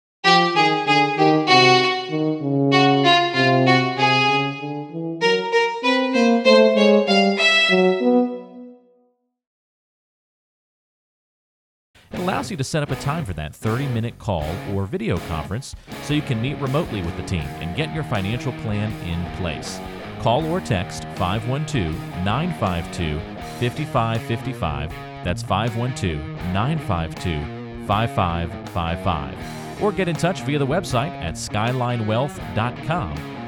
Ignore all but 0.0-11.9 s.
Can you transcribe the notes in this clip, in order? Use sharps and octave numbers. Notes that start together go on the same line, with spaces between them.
F3 G4
D#3 G#4
D3 G#4
D#3 G4
C3 F#4
D#3
C#3
F#4
F4
C3 F4
F#4
C3 G#4
C#3
D3
E3
F#3 A#4
A#4
C4 B4
A#3 C5
A3 C5
G#3 C#5
G3 F5
E5
F#3
B3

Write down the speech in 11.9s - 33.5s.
it allows you to set up a time for that 30 minute call or video conference so you can meet remotely with the team and get your financial plan in place. Call or text 512 952 5555. That's 512 952 5555. Or get in touch via the website at skylinewealth.com.